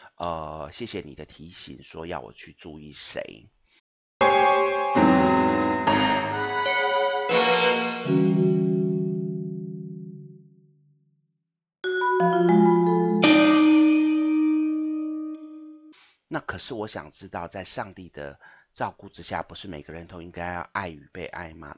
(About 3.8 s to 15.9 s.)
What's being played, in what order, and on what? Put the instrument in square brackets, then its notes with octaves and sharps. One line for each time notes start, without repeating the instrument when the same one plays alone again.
[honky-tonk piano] G4 C5 C#5 G#5 C#6 C7
E2 G#2 F#3 C4
G#1 C#5 A#5
[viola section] G#4 F#5 B5
[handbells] C#5 C#7
[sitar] B2 F3 B3 [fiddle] A#3 F#4 [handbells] B4
[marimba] D3 E3 G3 C#4 F#4
F#4
B5
F3
F4
G#3
B5
A4
[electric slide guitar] D#4 D5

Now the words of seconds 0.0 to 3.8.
呃，谢谢你的提醒，说要我去注意谁。